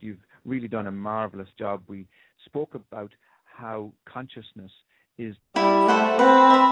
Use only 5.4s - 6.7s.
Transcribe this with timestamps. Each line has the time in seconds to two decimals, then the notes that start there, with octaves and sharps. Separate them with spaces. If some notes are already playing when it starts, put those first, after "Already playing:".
5.56 G3 E4
5.88 A3 A4 C5 F#5
6.19 C4 B4
6.50 E5 B5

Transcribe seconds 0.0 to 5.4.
you've really done a marvelous job. We spoke about how consciousness is